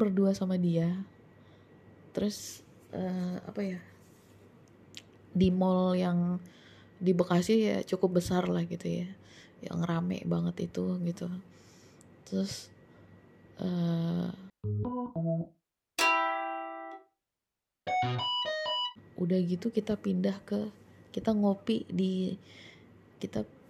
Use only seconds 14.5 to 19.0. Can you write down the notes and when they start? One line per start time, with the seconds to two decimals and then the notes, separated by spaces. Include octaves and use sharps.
14.64 G#2
14.85 B3
15.16 E3
15.99 E4 G4
17.88 F#5
18.03 B2
18.19 B5
18.46 D#5
18.66 B5